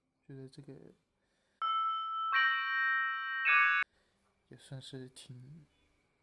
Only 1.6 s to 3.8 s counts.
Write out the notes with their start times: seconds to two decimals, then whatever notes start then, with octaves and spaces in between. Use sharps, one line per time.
1.62 E6
2.32 C#6 G6 A#6 D7 F#7
3.45 D6 F#6 G#6 C#7 D#7 E7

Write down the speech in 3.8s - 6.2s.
也算是挺。